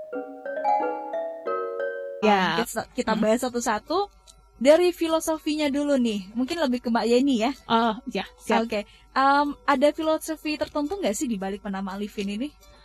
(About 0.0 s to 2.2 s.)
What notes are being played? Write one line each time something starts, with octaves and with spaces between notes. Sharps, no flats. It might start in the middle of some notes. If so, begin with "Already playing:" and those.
Already playing: D#5
C#4 G#4 B4
C#5
D#5
G#5
F#5
D#4 G#4 B4
E5
F#4 A#4 C#5
C#5